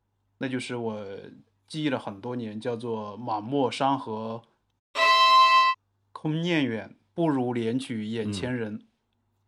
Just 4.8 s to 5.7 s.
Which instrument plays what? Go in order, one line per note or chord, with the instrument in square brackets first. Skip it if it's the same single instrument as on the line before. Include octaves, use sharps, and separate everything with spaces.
[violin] E5 C6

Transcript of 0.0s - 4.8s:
那就是我记忆了很多年，叫做“满目山河